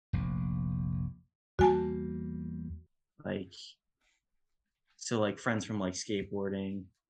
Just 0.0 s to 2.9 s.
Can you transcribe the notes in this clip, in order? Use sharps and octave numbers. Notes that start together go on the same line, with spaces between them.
F1 A#1
E2 G3 A#3 F#4 G#5 A5